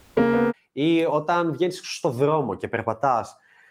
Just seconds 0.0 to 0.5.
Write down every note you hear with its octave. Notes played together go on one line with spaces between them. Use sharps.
C#3 A#3
B3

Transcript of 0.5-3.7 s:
ή όταν βγαίνεις έξω στο δρόμο και περπατάς